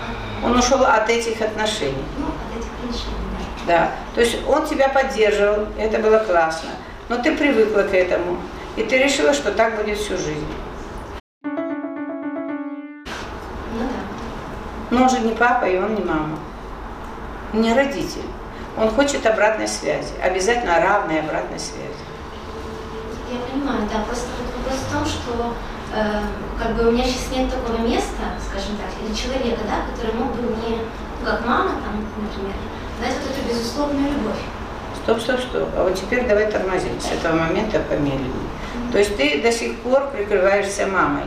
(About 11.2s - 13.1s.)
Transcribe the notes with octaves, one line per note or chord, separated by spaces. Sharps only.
C#4 D4
E4
D4
E4
D4
E4
D4
E4
D4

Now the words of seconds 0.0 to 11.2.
Он ушел от этих отношений. Ну, от этих отношений, да. То есть он тебя поддерживал, это было классно. Но ты привыкла к этому. И ты решила, что так будет всю жизнь.